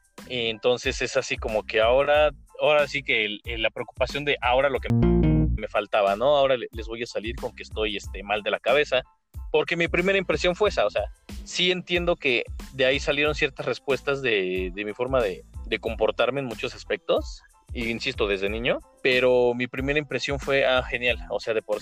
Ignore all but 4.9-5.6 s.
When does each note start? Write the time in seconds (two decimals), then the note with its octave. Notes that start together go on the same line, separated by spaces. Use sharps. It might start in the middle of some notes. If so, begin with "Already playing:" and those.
Already playing: A#2
5.02 A#1 F3
5.23 D#3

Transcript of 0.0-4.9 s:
entonces es así como que ahora, ahora sí que la preocupación de ahora lo que